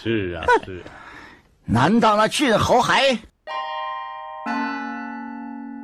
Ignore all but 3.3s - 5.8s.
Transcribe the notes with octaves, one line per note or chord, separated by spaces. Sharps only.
D#5 G5 A#5 C6
A#3 C#4 A5 F#6 A6 B6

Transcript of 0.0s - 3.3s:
是啊，是啊。难道那郡侯还？